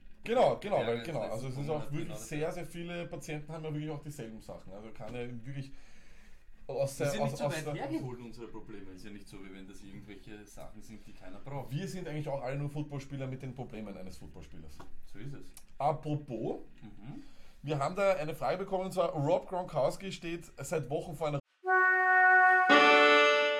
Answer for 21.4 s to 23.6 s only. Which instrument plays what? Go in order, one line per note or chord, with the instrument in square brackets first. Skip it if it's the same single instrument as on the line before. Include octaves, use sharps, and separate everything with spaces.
[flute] F#4
[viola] D4 A4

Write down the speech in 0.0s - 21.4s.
Genau, genau, Ja, weil, genau. Also es ist auch wirklich genau sehr, sehr viele Patienten haben ja wirklich auch dieselben Sachen. Also kann er wirklich aus der, ja nicht aus, so aus weit hergeholt, unsere Probleme. Ist ja nicht so, wie wenn das irgendwelche Sachen sind, die keiner braucht. Wir sind eigentlich auch alle nur Footballspieler mit den Problemen eines Footballspielers. So ist es. Apropos, Mhm. wir haben da eine Frage bekommen, und zwar Rob Gronkowski steht seit Wochen vor einer